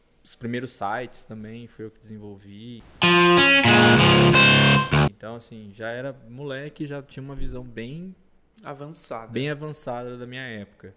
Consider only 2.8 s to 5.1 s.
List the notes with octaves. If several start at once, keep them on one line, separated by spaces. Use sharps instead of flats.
F3
C#4
A#2 G#3
C#2 F3
C#2 C5
D2